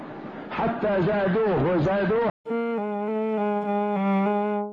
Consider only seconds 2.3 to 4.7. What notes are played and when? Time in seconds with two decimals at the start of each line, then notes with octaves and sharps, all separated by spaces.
2.48 A#3
2.78 G#3
3.08 A3
3.37 G#3
3.66 G#3
3.96 G3
4.26 G#3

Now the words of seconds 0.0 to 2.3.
حتى زادوه وزادوه